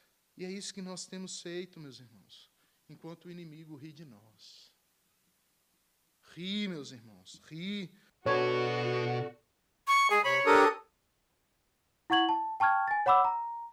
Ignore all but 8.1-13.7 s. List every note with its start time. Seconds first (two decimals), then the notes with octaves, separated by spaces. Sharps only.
8.26 B2 D4 F#4 A4 B4 C#5
9.87 C#6
10.10 G#3 G#4
10.24 C3 C#5 B5
10.46 D4 G4 A4 A#4 D#6
12.10 E4 F#5 C#6 G#6 F#7
12.29 A5
12.60 G5 A5 C#6 F6 G#6
12.88 G#5 A6
13.06 C#5 F#5 B5 D6 E6
13.25 A#5